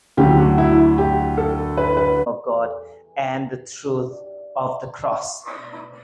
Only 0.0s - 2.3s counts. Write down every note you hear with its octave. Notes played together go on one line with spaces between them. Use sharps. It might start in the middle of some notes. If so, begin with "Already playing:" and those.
D2 D3 F#3 G4
F#4
E4
G4
A4
B4
B4